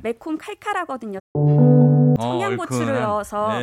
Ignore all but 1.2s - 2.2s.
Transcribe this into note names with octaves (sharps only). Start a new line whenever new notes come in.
D3
B3
B3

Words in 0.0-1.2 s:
매콤 칼칼하거든요.